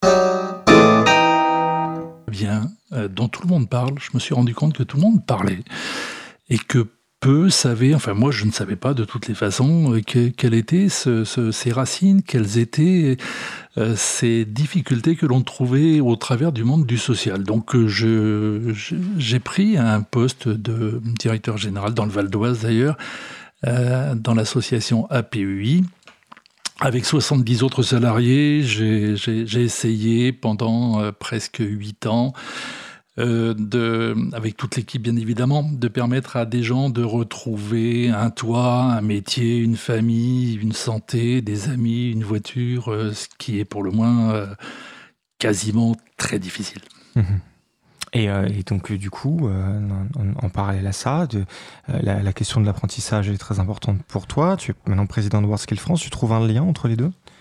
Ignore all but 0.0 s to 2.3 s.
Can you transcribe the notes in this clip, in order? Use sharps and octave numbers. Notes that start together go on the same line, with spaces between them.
F#3 G3 D#4
A2 E3 G#3 C4 F4 A4 D6 D#6
D#4 G5 A#5 D#6